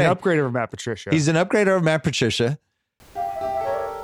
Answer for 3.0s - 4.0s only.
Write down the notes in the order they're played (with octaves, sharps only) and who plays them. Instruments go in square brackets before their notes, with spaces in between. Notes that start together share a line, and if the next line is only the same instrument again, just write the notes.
[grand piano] G4 [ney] F5
[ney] E5
[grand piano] G4
[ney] E5
[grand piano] A4
[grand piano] A#4 [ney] C#5
[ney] D5